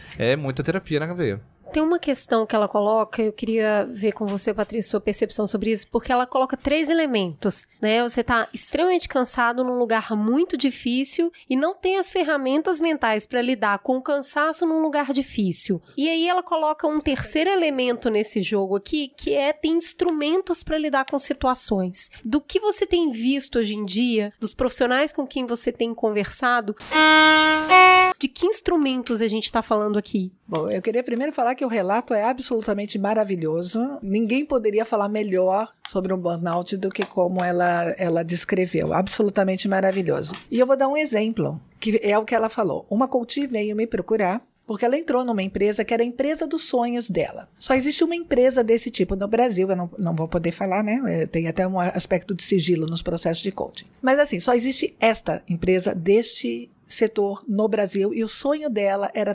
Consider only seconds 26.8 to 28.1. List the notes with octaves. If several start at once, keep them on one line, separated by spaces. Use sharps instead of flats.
D#4
F#4